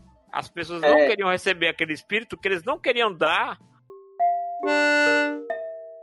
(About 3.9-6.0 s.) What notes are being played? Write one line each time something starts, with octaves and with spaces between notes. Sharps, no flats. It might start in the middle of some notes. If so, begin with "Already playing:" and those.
Already playing: G4
F5
D4 G4
A#4
E5